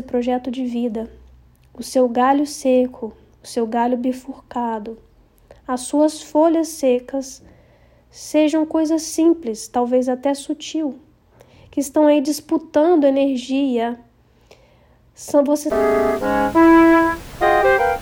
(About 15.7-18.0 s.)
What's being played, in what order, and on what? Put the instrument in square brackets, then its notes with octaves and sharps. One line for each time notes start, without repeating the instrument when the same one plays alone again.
[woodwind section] G#3 A3 B3 C#4 G4 G#4
G#2 G#3 C#4
E4
F4 F#4 G#4 D#5 G5 C6
G4 C5
A#4 B4 F5 G5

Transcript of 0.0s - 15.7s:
projeto de vida, o seu galho seco, o seu galho bifurcado, as suas folhas secas sejam coisas simples, talvez até sutil, que estão aí disputando energia. Você